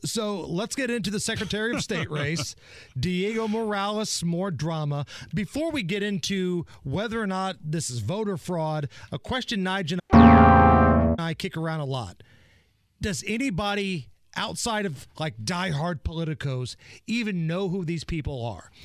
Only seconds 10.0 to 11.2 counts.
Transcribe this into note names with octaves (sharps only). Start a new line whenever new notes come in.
E2 A2 C#3 A#3 C4 G4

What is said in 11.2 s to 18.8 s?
I kick around a lot. Does anybody outside of like diehard politicos even know who these people are?